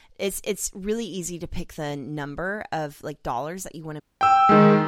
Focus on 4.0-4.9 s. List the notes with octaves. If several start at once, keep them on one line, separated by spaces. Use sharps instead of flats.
G5 E6
D#3 G#3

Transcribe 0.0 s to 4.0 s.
it's it's really easy to pick the number of like dollars that you want to